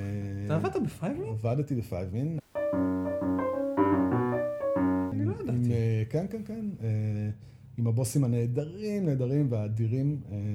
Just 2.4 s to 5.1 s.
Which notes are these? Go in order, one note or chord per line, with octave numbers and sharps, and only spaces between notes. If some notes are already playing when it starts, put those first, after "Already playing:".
D5
F#2
D5
F#2
C5
C#4
G2
F#2
B2
D5
C#5
F#2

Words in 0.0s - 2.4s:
אתה עבדת בפייב מין? עבדתי ב 5min.